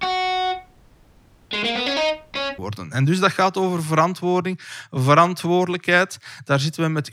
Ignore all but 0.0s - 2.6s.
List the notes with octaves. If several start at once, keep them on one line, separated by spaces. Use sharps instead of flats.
F#4
G#3
A#3
B3
C#4
D#4
C#4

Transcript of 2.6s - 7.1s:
worden? En dus dat gaat over verantwoording, verantwoordelijkheid. Daar zitten we met